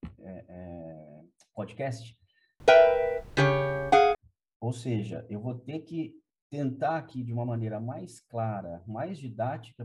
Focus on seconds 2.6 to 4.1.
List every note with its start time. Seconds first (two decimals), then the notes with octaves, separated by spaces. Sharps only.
2.68 A#4 B4 E5 G5
3.37 C#3 G4 C#5
3.92 G#4 F5 F#5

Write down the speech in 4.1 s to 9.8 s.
ou seja, eu vou ter que tentar aqui de uma maneira mais clara, mais didática